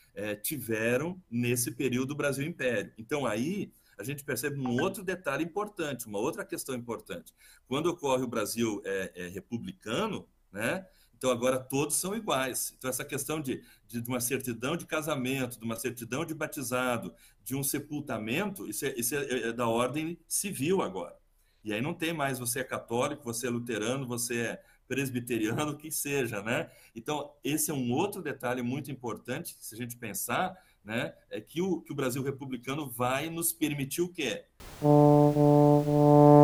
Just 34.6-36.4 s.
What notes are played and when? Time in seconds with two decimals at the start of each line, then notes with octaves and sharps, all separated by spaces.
34.84 D3
35.34 D3
35.85 D3